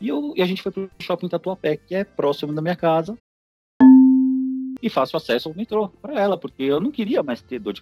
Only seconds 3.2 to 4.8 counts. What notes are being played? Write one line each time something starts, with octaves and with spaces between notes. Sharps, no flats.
C4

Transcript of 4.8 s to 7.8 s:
e fácil acesso ao metrô pra ela, porque eu não queria mais ter dor de